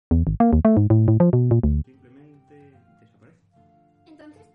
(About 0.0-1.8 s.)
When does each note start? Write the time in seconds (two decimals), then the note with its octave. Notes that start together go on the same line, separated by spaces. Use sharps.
0.11 E2
0.27 G#1
0.40 A#3
0.53 D#2
0.65 A3
0.77 G#2
0.90 A2
1.08 A2
1.20 F3
1.33 B2
1.51 A#2
1.63 D2